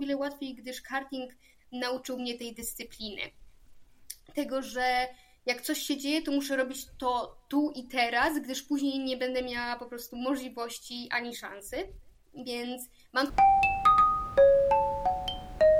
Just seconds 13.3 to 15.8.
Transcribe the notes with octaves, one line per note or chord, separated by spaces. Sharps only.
G5
E7
D#6
D#6
C#5
A5
F#5
G7
D#5